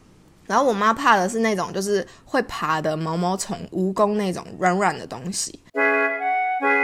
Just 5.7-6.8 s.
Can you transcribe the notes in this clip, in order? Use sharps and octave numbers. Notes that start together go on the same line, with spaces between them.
C#4 G#4 B4 E5
F#5
C#4 G#4 B4 G#5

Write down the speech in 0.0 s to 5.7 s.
然后我妈怕的是那种就是会爬的毛毛虫、蜈蚣那种软软的东西。